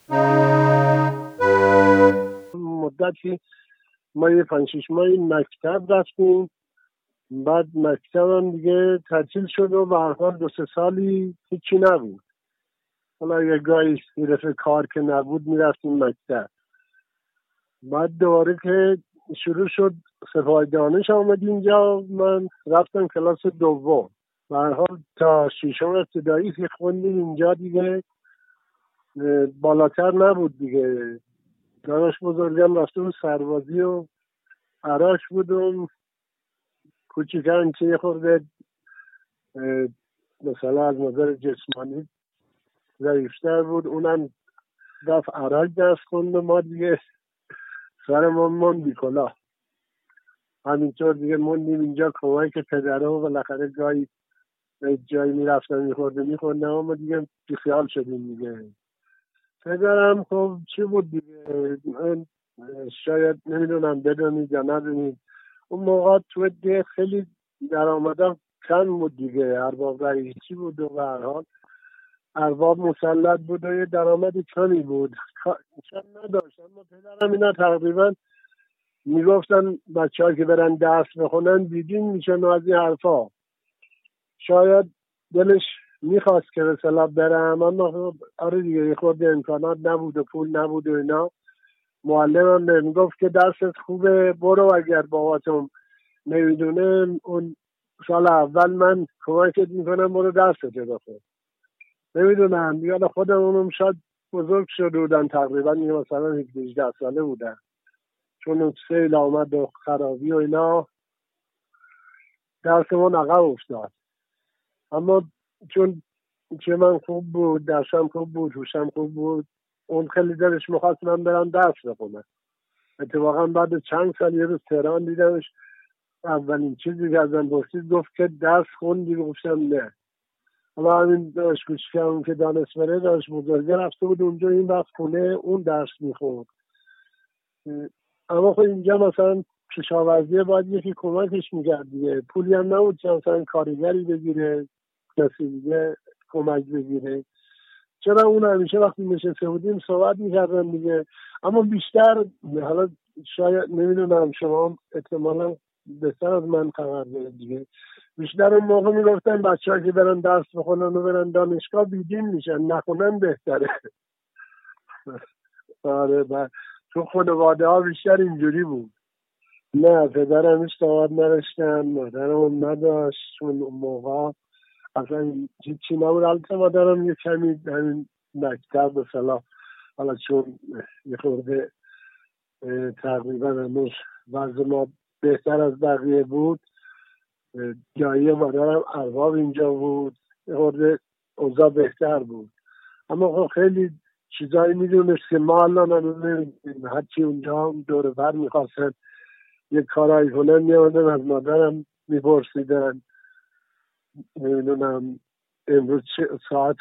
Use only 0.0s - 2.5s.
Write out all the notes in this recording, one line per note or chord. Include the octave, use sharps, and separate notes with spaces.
C#3 D#4
G2 B4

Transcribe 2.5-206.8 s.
مدتی ما یه پنج ماهی مکتب رفتیم. بعد مکتب هم دیگه تعطیل شد و به دو سه سالی هیچی نبود. حالا یه گاهی کار که نبود می‌رفتیم مکتب. بعد دوباره که شروع شد سپاه دانش آمد اینجا. من رفتم کلاس دوم. و حال تا شیشم ابتدایی که خوندیم اینجا دیگه بالاتر نبود دیگه. دانش بزرگم رفته بود سربازی و عراش بودم. کوچیکن چه خورده مثلا از نظر جسمانی ضعیفتر بود. اونم رفت عراق درس خوند ما دیگه سرمون موندی کلا. همینطور دیگه موندیم اینجا کمک پدره و بالاخره گاهی جایی می‌رفتن میخورده میخوردم اما دیگه بیخیال شدیم دیگه. پدرم خب چی بود دیگه؟ شاید نمی‌دونم بدونید یا ندونید. اون موقع تو ده خیلی درآمدم کم بود دیگه. ارباب رئیسی بود و به حال ارباب مسلط بود و یه درآمد کمی بود. کم نداشت اما پدرم اینا تقریبا می‌گفتن بچه که برن درس بخونن دیدین میشن از این حرفا. شاید دلش می‌خواست که مثلا برم اما خب آره دیگه یه امکانات نبود و پول نبود و اینا. معلمم بهم گفت که درست خوبه برو اگر باباتم نمی‌دونه. اون سال اول من کمکت می‌کنم برو درست بخون نمی‌دونم دیگه خودمونم شاید بزرگ شده بودن تقریبا یه مثلا 18 ساله بودن. چون سیل آمد و خرابی و اینا درسمون عقب افتاد. اما چون چه من خوب بود درسم خوب بود هوشم خوب بود اون خیلی دلش می‌خواست من برم درس بخونم. اتفاقا بعد چند سال یه روز تهران دیدمش اولین چیزی که ازم پرسید گفت که درس خوندی؟ گفتم نه. حالا همین داشت کوچکم که دانشوره داشت بزرگه رفته بود اونجا این وقت خونه اون درس می‌خورد. اما خب اینجا مثلا کشاورزی باید یکی کمکش می‌کرد دیگه. پولی هم نبود که مثلا کارگری بگیره کسی دیگه کمک بگیره. چرا اون همیشه وقتی نشسته بودیم صحبت می‌کردن دیگه. اما بیشتر حالا شاید نمی‌دونم شما احتمالا بهتر از من خبر داره دیگه. بیشتر اون موقع می‌گفتن بچه که برن درس بخونن و برن دانشگاه بیدین میشن نخونن بهتره. آره تو خانواده ها بیشتر اینجوری بود. نه پدرم هیچ سواد نداشتن مادرم نداشت چون اون موقع اصلا هیچی نبود. البته مادرم یه کمی همین مکتب به صلاح حالا چون یه خورده تقریبا هنوز وضع ما بهتر از بقیه بود. جایی مادرم ارباب اینجا بود. خورده اوضاع بهتر بود. اما خب خیلی چیزایی می‌دونست که ما الان نمی‌دونیم. هرچی اونجا هم دور بر می‌خواستن یه کارایی کنن میادن از مادرم میپرسیدن. نمی‌دونم امروز ساعت